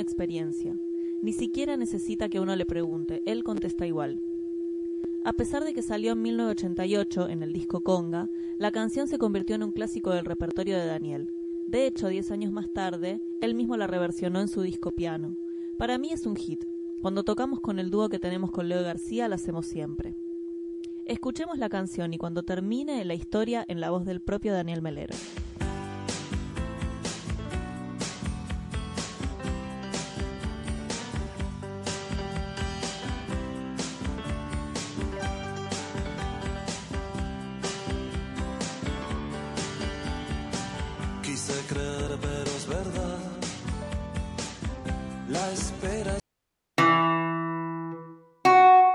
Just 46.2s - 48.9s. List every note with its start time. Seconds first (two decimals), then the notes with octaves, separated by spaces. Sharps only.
46.78 E3
48.45 F#4